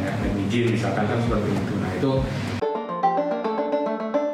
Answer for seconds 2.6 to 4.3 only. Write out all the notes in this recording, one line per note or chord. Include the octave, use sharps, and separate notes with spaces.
D4 A4
A#3
F3
F3 G4
D4
A#3
A3 A4
D4
D4
A3
A3
D4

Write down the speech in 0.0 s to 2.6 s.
ya nebijin misalkan kan seperti itu. Nah itu